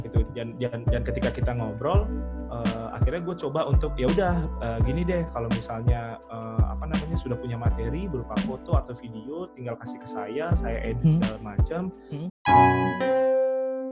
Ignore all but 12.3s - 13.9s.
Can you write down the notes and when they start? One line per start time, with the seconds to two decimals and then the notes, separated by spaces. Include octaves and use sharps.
12.45 F#2 B2 G#5 B5
13.00 C4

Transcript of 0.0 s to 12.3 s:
gitu dan dan, dan ketika kita ngobrol eh, akhirnya gue coba untuk ya udah eh, gini deh kalau misalnya eh, apa namanya sudah punya materi berupa foto atau video tinggal kasih ke saya saya edit Hmm. segala macam Hmm.